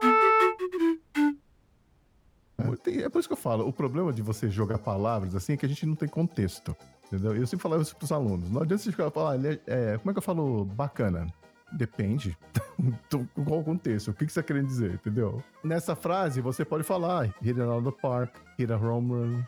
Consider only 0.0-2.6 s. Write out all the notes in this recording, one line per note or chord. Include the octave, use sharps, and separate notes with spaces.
B3 A4
G4
F#4
F#4
F#4
E4
D4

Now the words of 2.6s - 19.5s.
É. Tem- É. por isso que eu falo, o problema de você jogar palavras assim é que a gente não tem contexto. Entendeu? Eu sempre falava isso pros alunos. Não adianta você ficar falar, ele é, como é que eu falo bacana? Depende. Qual o contexto? O que que você tá querendo dizer, entendeu? Nessa frase, você pode falar hit it out of the park, hit a home run.